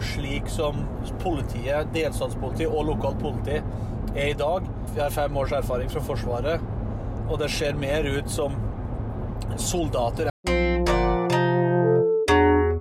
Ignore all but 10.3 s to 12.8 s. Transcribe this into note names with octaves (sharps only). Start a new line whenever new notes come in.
B1 F3 C4
G1 A#2 D5 F#5
C3 D#4 A5
A4
E2 F#3 D4 G#4